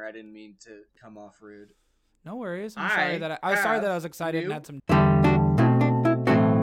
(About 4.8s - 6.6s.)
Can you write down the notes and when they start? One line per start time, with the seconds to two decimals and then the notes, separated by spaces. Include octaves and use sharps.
4.89 E2 D3 G3 E4
5.24 D4 F#4
5.58 B2 A3 C4 E4
5.81 D4
6.05 E4
6.27 B1 A2 E3 A3 C4 D4 F#4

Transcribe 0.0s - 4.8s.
I didn't mean to come off rude. No worries. I'm I sorry that I, I was sorry that I was excited and had some